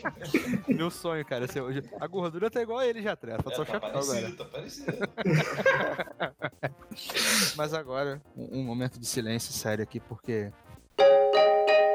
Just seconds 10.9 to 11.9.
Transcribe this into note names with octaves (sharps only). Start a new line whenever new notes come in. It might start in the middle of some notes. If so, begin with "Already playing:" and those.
G#4 C#5 G5
G#4 D#5 G5
G#4 D#5 G5 D#7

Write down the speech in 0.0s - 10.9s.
Meu sonho, cara. hoje- A gordura tá igual a ele já, tá? Falta só É, o tá chapéu agora. parecido, tá parecido. Mas agora, um, um momento de silêncio sério aqui, porque